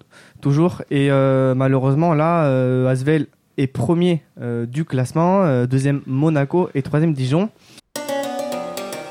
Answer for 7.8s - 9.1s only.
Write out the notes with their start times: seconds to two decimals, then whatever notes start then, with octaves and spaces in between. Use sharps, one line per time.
7.96 D4
8.08 C#4
8.23 B3
8.39 D5
8.52 F2
8.77 G3
8.92 D#3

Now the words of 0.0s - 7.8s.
toujours. Et euh, malheureusement, là, euh, Asvel est premier euh, du classement, deuxième Monaco et troisième Dijon.